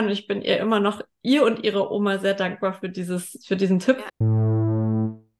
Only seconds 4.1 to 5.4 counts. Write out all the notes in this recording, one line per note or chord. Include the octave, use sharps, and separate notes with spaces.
A2